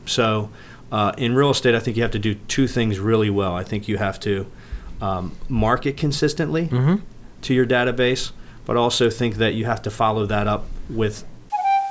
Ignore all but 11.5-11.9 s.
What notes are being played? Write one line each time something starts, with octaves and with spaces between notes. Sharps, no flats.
G#5
F#5
G5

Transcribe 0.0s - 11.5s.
So, uh, in real estate, I think you have to do two things really well. I think you have to um, market consistently to your database, but also think that you have to follow that up with